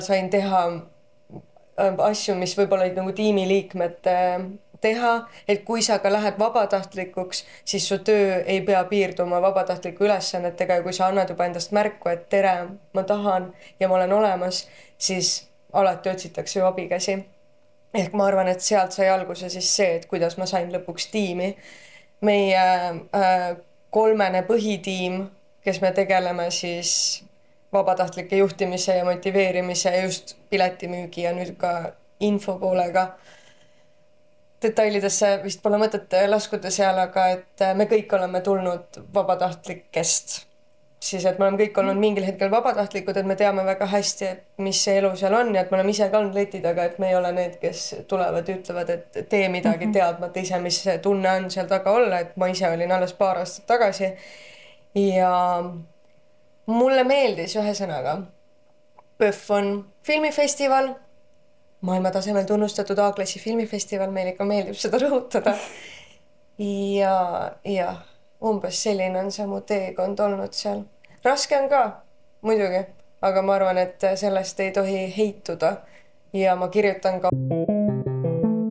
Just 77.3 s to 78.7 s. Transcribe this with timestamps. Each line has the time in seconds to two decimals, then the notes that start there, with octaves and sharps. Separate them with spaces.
77.32 C3
77.51 E3
77.68 G#3
77.88 C3
78.06 C3
78.24 E3
78.43 A3